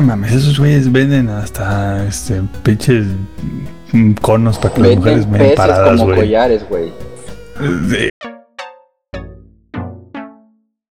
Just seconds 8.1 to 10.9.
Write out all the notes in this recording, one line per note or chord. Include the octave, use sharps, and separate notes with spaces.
A#3 C#5 D5
C5 C#5 F#5 A5 A#5 D#6
A1 F#2 C#5 D#6 A6
F#2 A#2 F3 A3 B3 D4
A3 C#4